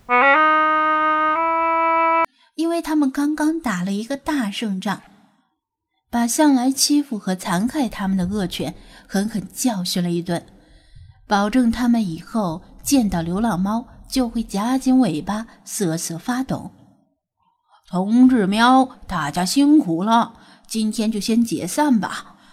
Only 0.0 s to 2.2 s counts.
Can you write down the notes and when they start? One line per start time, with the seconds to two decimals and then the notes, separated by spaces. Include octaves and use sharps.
0.10 B3
0.22 C#4
0.35 D#4
1.35 E4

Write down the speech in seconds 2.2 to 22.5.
因为他们刚刚打了一个大胜仗，把向来欺负和残害他们的恶犬狠狠教训了一顿，保证他们以后见到流浪猫就会夹紧尾巴瑟瑟发抖。同志喵，大家辛苦了！今天就先解散吧。